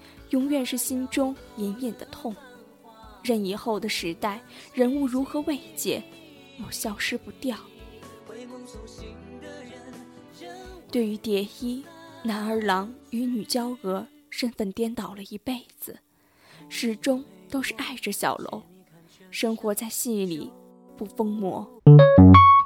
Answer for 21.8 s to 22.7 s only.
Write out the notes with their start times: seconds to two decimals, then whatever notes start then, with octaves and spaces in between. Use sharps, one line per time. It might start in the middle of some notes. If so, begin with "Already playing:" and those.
21.87 D3
21.99 C#5
22.18 F#2
22.34 C#6